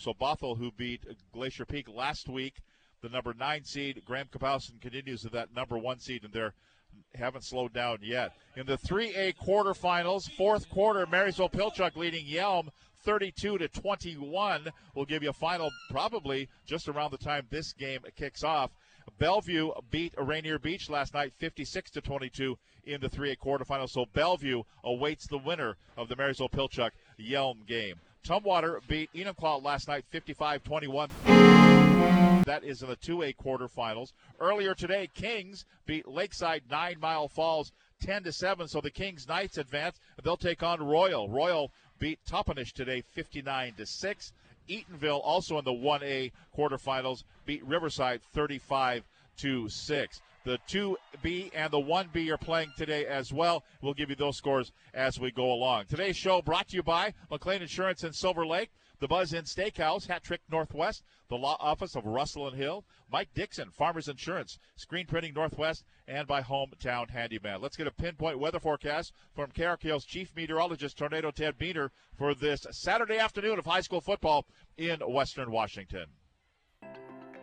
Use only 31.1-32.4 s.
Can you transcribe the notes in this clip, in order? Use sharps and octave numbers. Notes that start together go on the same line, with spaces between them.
D3 F#3 A#3 C4 G#4
F3 F#3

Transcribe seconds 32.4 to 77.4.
That is in the 2A quarterfinals. Earlier today, Kings beat Lakeside 9 Mile Falls 10 to 7. So the Kings Knights advance. They'll take on Royal. Royal beat Toppenish today 59 to 6. Eatonville also in the 1A quarterfinals beat Riverside 35 to 6. The 2B and the 1B are playing today as well. We'll give you those scores as we go along. Today's show brought to you by McLean Insurance in Silver Lake, the Buzz Inn Steakhouse, Hattrick Northwest, the Law Office of Russell and Hill, Mike Dixon, Farmers Insurance, Screen Printing Northwest, and by Hometown Handyman. Let's get a pinpoint weather forecast from KRKO's chief meteorologist, Tornado Ted Beener, for this Saturday afternoon of high school football in Western Washington.